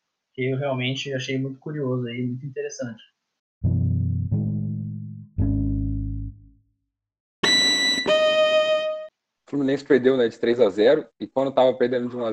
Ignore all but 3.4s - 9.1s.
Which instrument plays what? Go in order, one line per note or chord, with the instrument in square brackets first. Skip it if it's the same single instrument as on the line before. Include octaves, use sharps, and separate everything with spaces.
[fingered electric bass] F#2 B2 E3
A2 D#3 G#3
G#1 G#2 C#3 C#4
[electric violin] B6
D#5